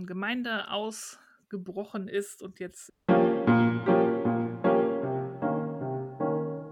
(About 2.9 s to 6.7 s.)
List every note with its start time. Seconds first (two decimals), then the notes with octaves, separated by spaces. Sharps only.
3.08 F3 A#3 C#4 G4
3.47 A#2
3.86 F3 A#3 C#4 G4
4.25 A#2
4.64 F3 A#3 C#4 G4
5.03 C3
5.42 D#3 A#3 C#4
5.81 C3
6.20 D#3 A#3 C#4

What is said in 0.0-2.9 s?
Gemeinde ausgebrochen ist und jetzt